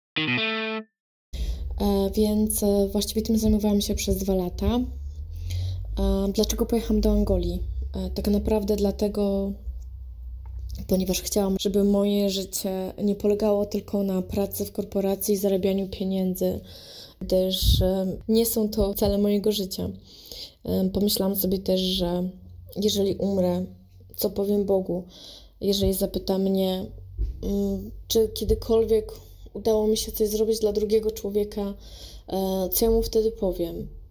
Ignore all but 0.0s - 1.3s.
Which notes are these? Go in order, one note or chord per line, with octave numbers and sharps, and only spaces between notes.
D#3
B2
A3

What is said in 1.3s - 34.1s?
E, więc e, właściwie tym zajmowałam się przez dwa lata. E, dlaczego pojechałam do Angolii? Tak naprawdę dlatego, ponieważ chciałam, żeby moje życie nie polegało tylko na pracy w korporacji i zarabianiu pieniędzy, gdyż nie są to cele mojego życia. Pomyślałam sobie też, że jeżeli umrę, co powiem Bogu, jeżeli zapyta mnie, mm, czy kiedykolwiek udało mi się coś zrobić dla drugiego człowieka, e, co ja mu wtedy powiem.